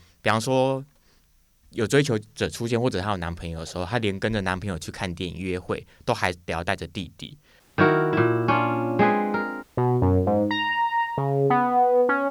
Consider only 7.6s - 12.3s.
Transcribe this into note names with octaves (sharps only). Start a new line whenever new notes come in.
D#3 E4 F#4 A#4
A#2 E4
C#4 D4 F4
G#3 C4 G#4 B4
A#4
B2
F#2
G#2
A#5
C#3
B3
C#4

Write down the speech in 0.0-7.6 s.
比方说有追求者出现，或者他有男朋友的时候，他连跟着男朋友去看电影、约会，都还得要带着弟弟。